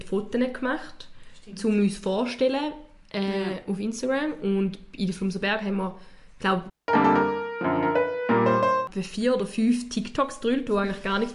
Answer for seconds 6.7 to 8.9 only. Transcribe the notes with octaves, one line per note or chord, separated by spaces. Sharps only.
A#4
F2 D3 G3 A#3 A4
A4
A#4
F#2 D3 F3
A#4
B4
A#2 G3 A#3 A#4
C5
C5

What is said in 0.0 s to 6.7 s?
Fotos gemacht, um uns vorstellen äh, auf Instagram. Und in der Flumser Berg haben wir, glaube